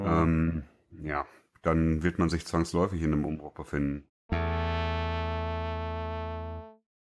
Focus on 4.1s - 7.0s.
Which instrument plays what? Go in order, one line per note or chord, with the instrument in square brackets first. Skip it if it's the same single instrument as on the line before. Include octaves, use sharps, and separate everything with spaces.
[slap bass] E2 [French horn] A3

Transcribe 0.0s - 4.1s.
Ähm, ja, dann wird man sich zwangsläufig in einem Umbruch befinden.